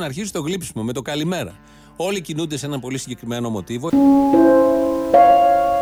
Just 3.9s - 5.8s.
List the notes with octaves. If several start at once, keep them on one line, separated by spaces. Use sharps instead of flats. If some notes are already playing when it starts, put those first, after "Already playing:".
C#4
E4 C5
C#5 F5